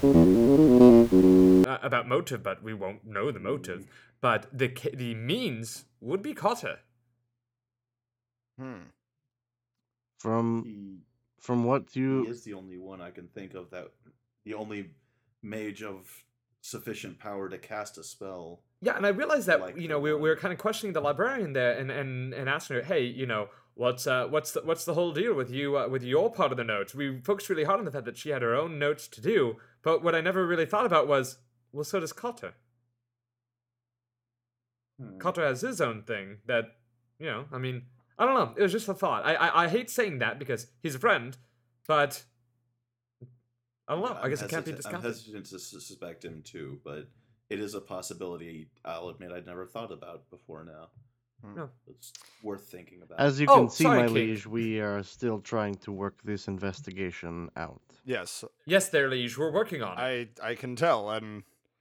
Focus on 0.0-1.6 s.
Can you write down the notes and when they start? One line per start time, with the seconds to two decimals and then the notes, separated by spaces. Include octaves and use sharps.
0.03 C#3
0.14 E2
0.25 F#2
0.35 A#2
0.47 C#3
0.57 D#3
0.68 B2
0.80 B2
0.90 A#2
1.12 F#2
1.23 F#2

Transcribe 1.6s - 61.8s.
uh, about motive, but we won't know the motive. But the the means would be Cotter. Hmm. From He, from what you he you is the only one I can think of that. The only mage of sufficient power to cast a spell. Yeah, and I realized that Like you know the we, we were kind of questioning the librarian there, and, and, and asking her, hey, you know, what's uh, what's the, what's the whole deal with you uh, with your part of the notes? We focused really hard on the fact that she had her own notes to do, but what I never really thought about was, well, so does Cotter. Hmm. Cotter has his own thing that, you know, I mean, I don't know. It was just a thought. I I, I hate saying that because he's a friend, but I don't know. I I'm guess it can't be hesitant- I'm hesitant to suspect him too, but it is a possibility. I'll admit I'd never thought about before now. No. It's worth thinking about. as you Oh, can see, sorry, my King. liege, we are still trying to work this investigation out. Yes, Yes, there, liege. We're working on it. I I can tell, and